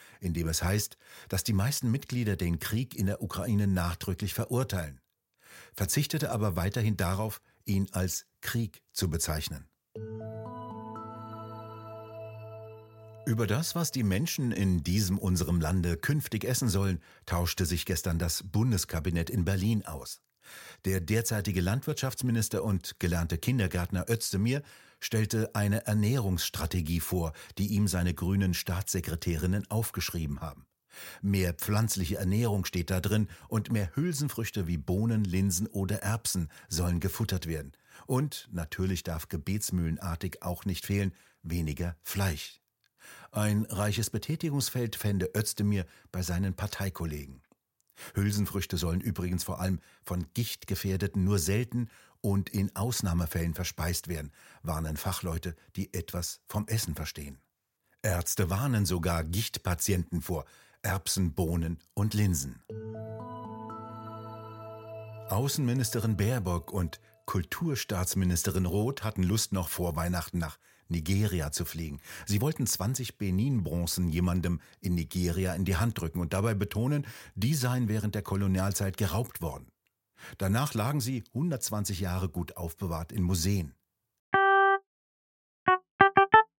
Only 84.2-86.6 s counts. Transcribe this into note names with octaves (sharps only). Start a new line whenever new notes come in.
G4
F#4
G4
G4
A4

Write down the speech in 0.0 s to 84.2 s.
in dem es heißt, dass die meisten Mitglieder den Krieg in der Ukraine nachdrücklich verurteilen, verzichtete aber weiterhin darauf, ihn als Krieg zu bezeichnen. Über das, was die Menschen in diesem unserem Lande künftig essen sollen, tauschte sich gestern das Bundeskabinett in Berlin aus. Der derzeitige Landwirtschaftsminister und gelernte Kindergärtner Özdemir stellte eine Ernährungsstrategie vor, die ihm seine grünen Staatssekretärinnen aufgeschrieben haben. Mehr pflanzliche Ernährung steht da drin und mehr Hülsenfrüchte wie Bohnen, Linsen oder Erbsen sollen gefuttert werden. Und natürlich darf gebetsmühlenartig auch nicht fehlen, weniger Fleisch. Ein reiches Betätigungsfeld fände Özdemir bei seinen Parteikollegen. Hülsenfrüchte sollen übrigens vor allem von Gichtgefährdeten nur selten und in Ausnahmefällen verspeist werden, warnen Fachleute, die etwas vom Essen verstehen. Ärzte warnen sogar Gichtpatienten vor Erbsen, Bohnen und Linsen. Außenministerin Baerbock und Kulturstaatsministerin Roth hatten Lust, noch vor Weihnachten nach Nigeria zu fliegen. Sie wollten 20 Benin-Bronzen jemandem in Nigeria in die Hand drücken und dabei betonen, die seien während der Kolonialzeit geraubt worden. Danach lagen sie 120 Jahre gut aufbewahrt in Museen.